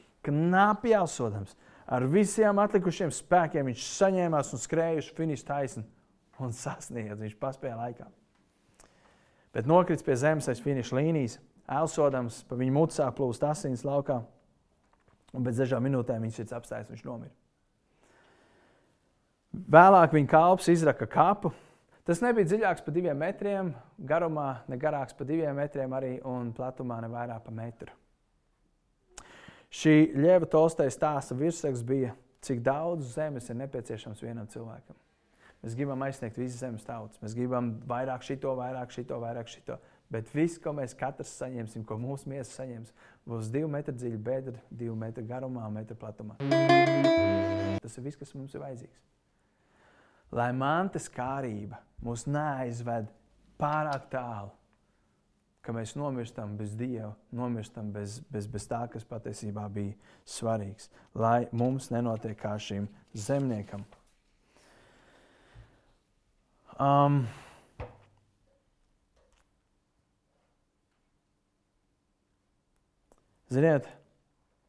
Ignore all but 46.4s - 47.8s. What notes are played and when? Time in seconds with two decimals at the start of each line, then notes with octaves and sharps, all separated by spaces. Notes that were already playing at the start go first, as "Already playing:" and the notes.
Already playing: C#3
46.51 E4
46.69 F4
46.86 E4
47.04 E4
47.17 F2
47.21 G2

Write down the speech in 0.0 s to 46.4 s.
Knapi jāsodams ar visiem atlikušiem spēkiem viņš saņēmās un skrēja uz finišu taisnu un sasniedz. Viņš paspēja laikā. Bet nokrits pie zemes aiz finiša līnijas, elsodams, pa viņa mutā plūst asins laukā. Un pēc dažām minūtēm viņš ir apstājis, viņš nomira. Vēlāk viņa kalps izraka kapu. Tas nebija dziļāks par diviem metriem, garumā, ne garāks par diviem metriem, arī un platumā ne vairāk par metru. Šī ļeva Tolsteja stāsta virsraksts bija, cik daudz zemes ir nepieciešams vienam cilvēkam. Mēs gribam aizsniegt visas zemes tautas. Mēs gribam vairāk šito, vairāk šito, vairāk šito. Bet viss, ko mēs katrs saņemsim, ko mūsu miesa saņems, būs divi metri dziļi bedra, divi metri garumā, metru platumā.